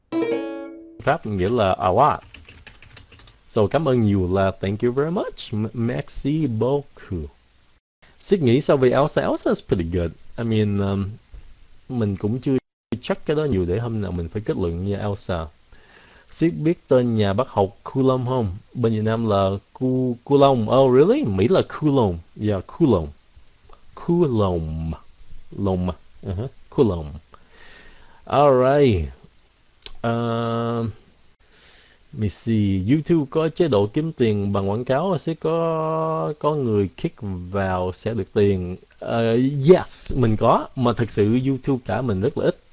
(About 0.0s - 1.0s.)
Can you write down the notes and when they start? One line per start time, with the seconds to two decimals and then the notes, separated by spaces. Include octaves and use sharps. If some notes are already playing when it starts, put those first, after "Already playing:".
0.12 E4
0.22 A#4
0.31 C#4